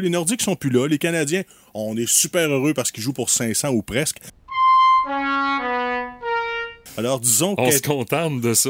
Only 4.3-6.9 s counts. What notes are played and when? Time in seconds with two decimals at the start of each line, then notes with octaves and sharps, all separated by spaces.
4.50 C6
5.06 C#4
5.60 B3
6.23 A#4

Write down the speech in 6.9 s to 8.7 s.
Alors disons On se contente de ça.